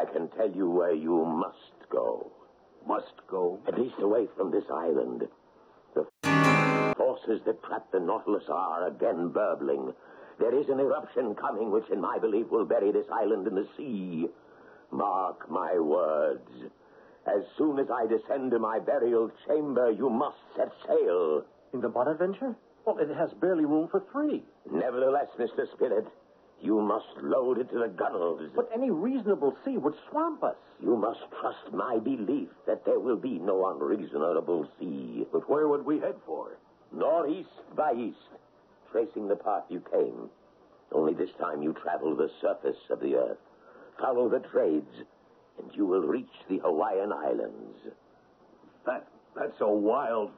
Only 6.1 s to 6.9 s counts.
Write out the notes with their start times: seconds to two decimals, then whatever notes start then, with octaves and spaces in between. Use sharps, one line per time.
6.23 D#3 F#3 G3 C#4 D4
6.44 G#3 C4 B4 C5